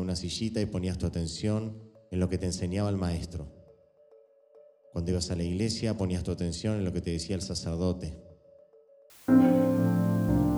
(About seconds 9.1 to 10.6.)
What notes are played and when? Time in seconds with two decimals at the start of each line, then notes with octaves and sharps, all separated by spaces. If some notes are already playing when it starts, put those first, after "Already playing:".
9.28 A2 F3 A3 C4 D4
9.77 A2 F3 A3 D4
10.27 C2 C3 F3 A#3 D4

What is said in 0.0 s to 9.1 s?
una sillita y ponías tu atención en lo que te enseñaba el maestro. Cuando ibas a la iglesia ponías tu atención en lo que te decía el sacerdote.